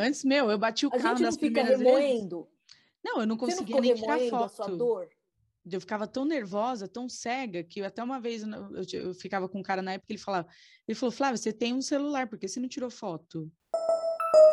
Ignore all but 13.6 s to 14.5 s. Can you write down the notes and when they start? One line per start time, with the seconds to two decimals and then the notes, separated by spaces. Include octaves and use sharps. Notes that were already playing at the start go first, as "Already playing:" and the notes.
13.74 E5
13.89 E5
14.20 E6
14.34 D#5